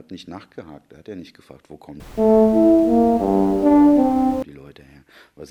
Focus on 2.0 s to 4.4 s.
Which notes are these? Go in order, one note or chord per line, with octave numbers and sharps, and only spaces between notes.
A3
E4
A#3
G2
D4
C4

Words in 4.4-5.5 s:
die Leute her? Was